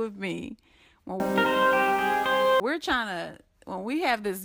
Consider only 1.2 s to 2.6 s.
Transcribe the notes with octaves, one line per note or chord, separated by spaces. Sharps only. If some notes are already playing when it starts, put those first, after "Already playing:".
Already playing: G3 C4 D#4
A#4
C5
G4
G#4
C5